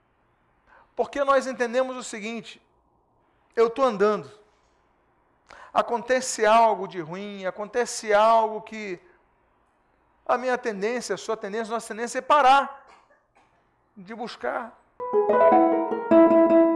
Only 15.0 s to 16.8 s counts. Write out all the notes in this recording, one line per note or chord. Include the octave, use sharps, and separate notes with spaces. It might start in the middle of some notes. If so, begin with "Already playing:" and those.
Already playing: B4
G#4
B4 D#5
E5
E4 F#5
A#4
A#4
E4
E4
E4